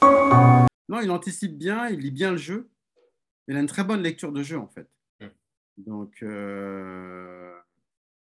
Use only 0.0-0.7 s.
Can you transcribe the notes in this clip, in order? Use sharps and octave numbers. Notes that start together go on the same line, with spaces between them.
C#4 C#6
B2 C#6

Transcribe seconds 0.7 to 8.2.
Non, il anticipe bien, il lit bien le jeu. Il a une très bonne lecture de jeu, en fait. Mm. Donc, euh,